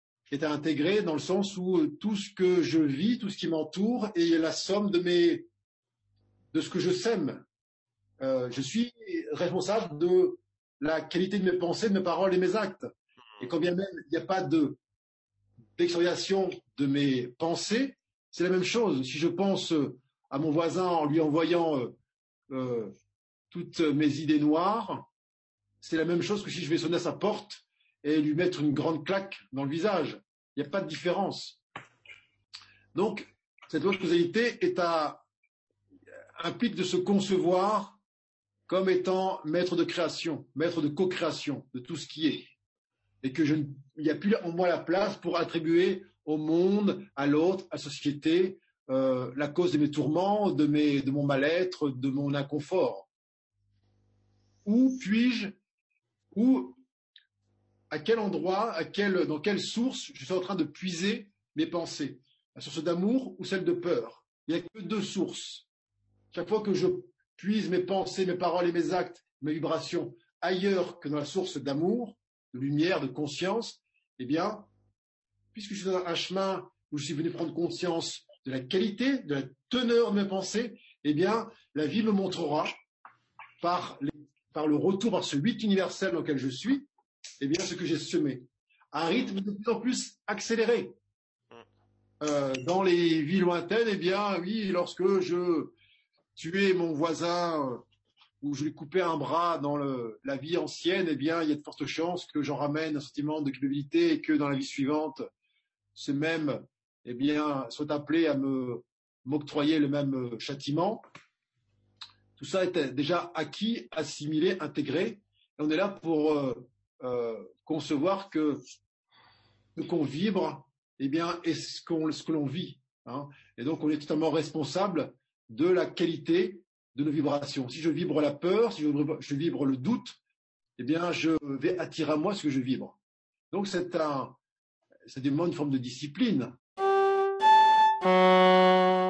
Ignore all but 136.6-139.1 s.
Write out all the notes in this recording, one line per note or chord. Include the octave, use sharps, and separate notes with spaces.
G4
A5
F#3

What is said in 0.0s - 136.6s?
est à intégrer dans le sens où euh, tout ce que je vis, tout ce qui m'entoure est la somme de mes de ce que je sème. Euh, je suis responsable de la qualité de mes pensées, de mes paroles et mes actes. Et quand bien même il n'y a pas de de mes pensées, c'est la même chose. Si je pense à mon voisin en lui envoyant euh, euh, toutes mes idées noires, c'est la même chose que si je vais sonner à sa porte et lui mettre une grande claque dans le visage. Il n'y a pas de différence. Donc, cette loi de causalité est à, implique de se concevoir comme étant maître de création, maître de co-création de tout ce qui est. Et que je, n'y a plus en moi la place pour attribuer au monde, à l'autre, à la société, euh, la cause de mes tourments, de, mes, de mon mal-être, de mon inconfort. Où puis-je où à quel endroit, à quel, dans quelle source je suis en train de puiser mes pensées? La source d'amour ou celle de peur? Il n'y a que deux sources. Chaque fois que je puise mes pensées, mes paroles et mes actes, mes vibrations ailleurs que dans la source d'amour, de lumière, de conscience, eh bien, puisque je suis dans un chemin où je suis venu prendre conscience de la qualité, de la teneur de mes pensées, eh bien, la vie me montrera par, par le retour, par ce huit universel dans lequel je suis, eh bien, ce que j'ai semé. À un rythme de plus en plus accéléré. Euh, dans les vies lointaines, eh bien, oui, lorsque je tuais mon voisin ou je lui coupais un bras dans le, la vie ancienne, eh bien, il y a de fortes chances que j'en ramène un sentiment de culpabilité et que dans la vie suivante, ce même, eh bien, soit appelé à me m'octroyer le même châtiment. Tout ça était déjà acquis, assimilé, intégré. Et on est là pour euh, euh, concevoir que ce qu'on vibre, eh bien, est ce, qu'on, ce que l'on vit. Hein. Et donc, on est totalement responsable de la qualité de nos vibrations. Si je vibre la peur, si je vibre, le doute, eh bien, je vais attirer à moi ce que je vibre. Donc, c'est un, c'est une forme de discipline.